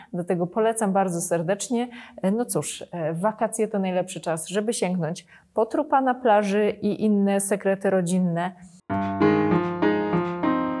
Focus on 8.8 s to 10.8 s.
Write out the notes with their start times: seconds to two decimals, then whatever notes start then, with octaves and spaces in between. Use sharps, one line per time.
8.90 G2
9.20 D#3 G#3
9.51 F3
9.82 G#3 D#4
10.13 F3
10.43 C4 D#4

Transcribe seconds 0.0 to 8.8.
Do tego polecam bardzo serdecznie. No cóż, wakacje to najlepszy czas, żeby sięgnąć po trupa na plaży i inne sekrety rodzinne